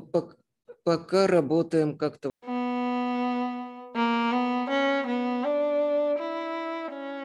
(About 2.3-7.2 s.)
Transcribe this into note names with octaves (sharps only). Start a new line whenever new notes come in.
B3
A#3
B3
C#4
B3
D4
E4
C#4